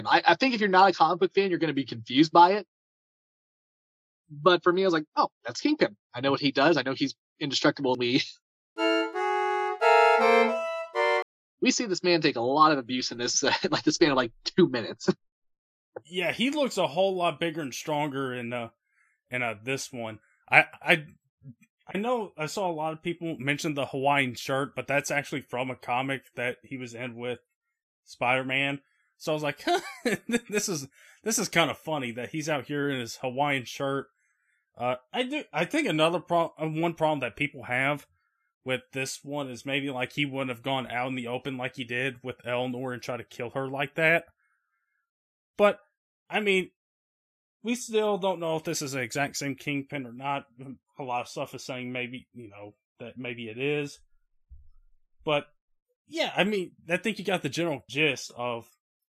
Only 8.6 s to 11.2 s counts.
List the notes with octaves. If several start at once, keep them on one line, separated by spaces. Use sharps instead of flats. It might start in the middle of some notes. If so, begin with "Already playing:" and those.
E4 A4 F6
F#4 G#4
A4 A#4 E5 F5 G#5 F6
A#3 A4 C5 G5
E5 B5
F#4 A#4 D5 B5 C6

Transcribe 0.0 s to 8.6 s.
I, I think if you're not a comic book fan, you're going to be confused by it. But for me, I was like, oh, that's Kingpin. I know what he does. I know he's indestructible. We